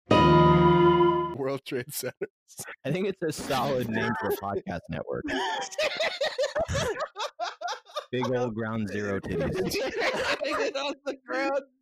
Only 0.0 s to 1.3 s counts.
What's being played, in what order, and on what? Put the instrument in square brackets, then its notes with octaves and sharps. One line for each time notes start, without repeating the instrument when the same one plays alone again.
[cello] D#2 F3 [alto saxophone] F4 [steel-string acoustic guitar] D#5 [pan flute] B5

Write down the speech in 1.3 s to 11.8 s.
World Trade Center? I think it's a solid name for a podcast network. Big old ground zero titties. on the Ground